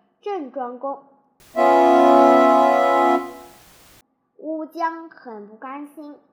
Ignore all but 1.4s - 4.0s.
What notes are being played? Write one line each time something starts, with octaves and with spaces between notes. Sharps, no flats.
B3 C#4 F4 E5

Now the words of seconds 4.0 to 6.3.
武姜很不甘心，